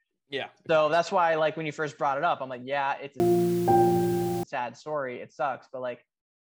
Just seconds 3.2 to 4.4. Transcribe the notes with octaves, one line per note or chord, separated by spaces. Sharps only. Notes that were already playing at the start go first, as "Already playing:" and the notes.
Already playing: A#2 F3 F5
A#2 F3 G5